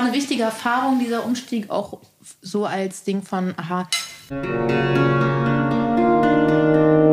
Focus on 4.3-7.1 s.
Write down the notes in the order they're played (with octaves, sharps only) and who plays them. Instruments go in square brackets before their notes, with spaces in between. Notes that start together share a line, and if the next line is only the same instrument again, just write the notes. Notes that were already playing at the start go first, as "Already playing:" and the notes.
Already playing: [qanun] C#3 C#4
[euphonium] A#2 [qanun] F#3
[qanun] C#3
[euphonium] A#2
[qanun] C#4
A#3
D4
A#3
[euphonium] D#3 [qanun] F4
[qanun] D4
D4
C4